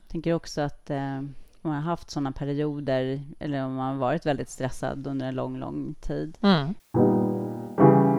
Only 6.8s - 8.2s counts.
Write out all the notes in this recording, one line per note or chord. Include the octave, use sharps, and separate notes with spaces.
A#2 G3 B3 D#4
C#3 E3 G3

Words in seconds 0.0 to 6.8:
Jag tänker också att eh, om man har haft såna perioder eller om man har varit väldigt stressad under en lång, lång tid mm.